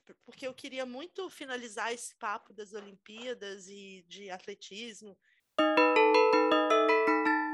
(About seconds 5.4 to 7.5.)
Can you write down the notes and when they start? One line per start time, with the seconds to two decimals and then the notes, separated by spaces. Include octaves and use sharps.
5.59 D#4 D#5 D#6
5.77 D#4 B4 B5
5.96 A4 A5
6.14 A4 B4 B5
6.33 D#4 B4 B5
6.52 D#4 D#5 D#6
6.70 A4 E5 E6
6.89 A4 B5 B6
7.07 D#4 B5 B6
7.25 D#4 A5 A6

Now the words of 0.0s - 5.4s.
porque eu queria muito finalizar esse papo das Olimpíadas e de atletismo,